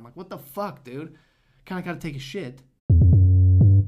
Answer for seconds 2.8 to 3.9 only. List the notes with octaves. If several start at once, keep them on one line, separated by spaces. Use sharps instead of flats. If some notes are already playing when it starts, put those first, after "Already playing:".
E2
F2
F#2
G2